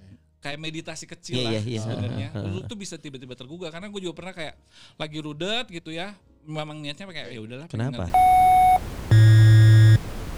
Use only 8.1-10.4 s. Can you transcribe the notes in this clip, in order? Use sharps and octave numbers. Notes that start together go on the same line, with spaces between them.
F#5
A2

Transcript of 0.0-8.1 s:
kayak meditasi kecil Iya, lah iya, iya. sebenarnya lu tuh bisa tiba-tiba tergugah karena gue juga pernah kayak lagi rudet gitu ya memang niatnya kayak ya udahlah Kenapa?